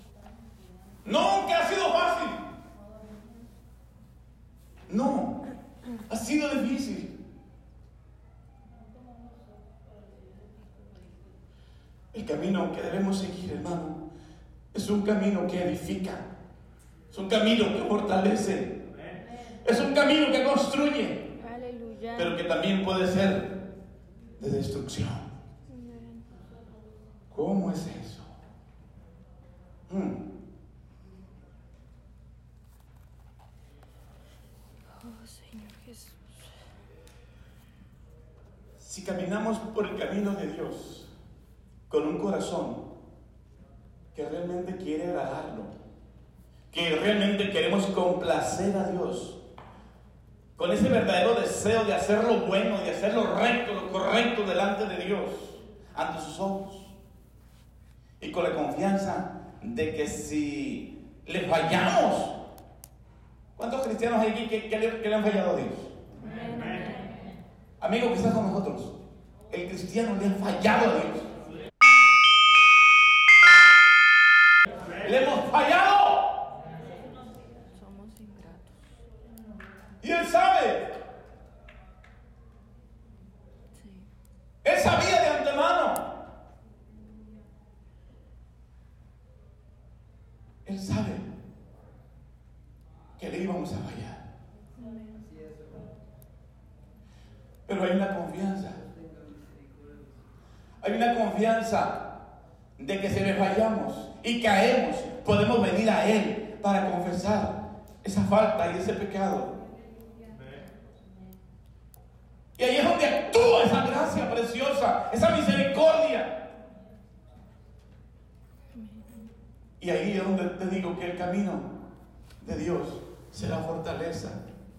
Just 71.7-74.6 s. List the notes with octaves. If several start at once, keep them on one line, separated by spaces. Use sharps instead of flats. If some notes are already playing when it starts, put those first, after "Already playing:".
D#6 C#7 D7 E7
G7
D#7
C7
F6 A6